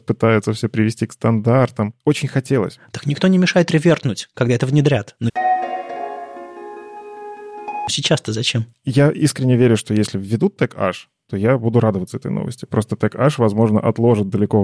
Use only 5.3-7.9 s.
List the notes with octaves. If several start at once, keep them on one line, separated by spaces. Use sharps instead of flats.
F4 D#5 F#5
F4
C#5 F5
F4
C#5 F5
G#4
F4
F4
G#4
G#4
G#4
G#4
G#4
F4
G#5